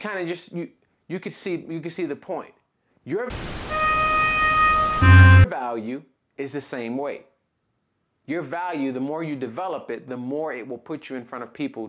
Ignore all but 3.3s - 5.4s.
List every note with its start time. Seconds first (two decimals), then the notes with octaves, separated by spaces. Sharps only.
3.71 D#5
5.02 F#2 C4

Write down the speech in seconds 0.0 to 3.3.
kind of just you you could see you can see the point. Your